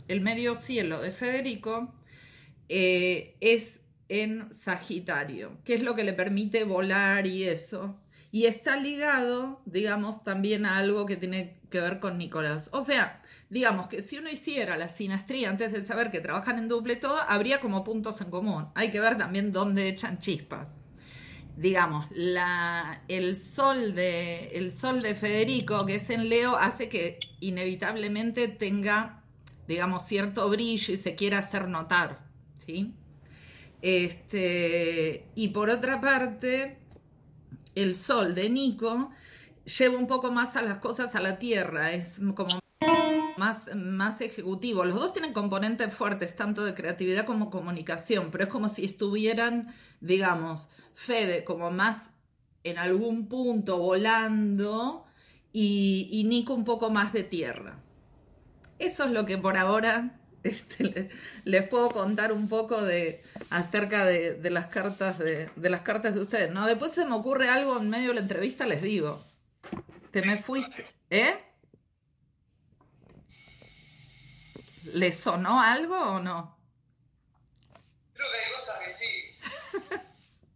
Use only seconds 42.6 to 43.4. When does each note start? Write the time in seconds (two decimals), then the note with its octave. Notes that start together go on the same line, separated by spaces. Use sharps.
42.82 D#4
42.88 E4
42.94 D#4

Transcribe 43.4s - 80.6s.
más, más ejecutivo. Los dos tienen componentes fuertes, tanto de creatividad como comunicación, pero es como si estuvieran, digamos, Fede como más en algún punto volando y, y Nico un poco más de tierra. Eso es lo que por ahora este, les puedo contar un poco de acerca de, de las cartas de, de, las cartas de ustedes. No, después se me ocurre algo en medio de la entrevista, les digo. Te me fuiste, ¿eh? ¿Le sonó algo o no? Creo que hay cosas que sí.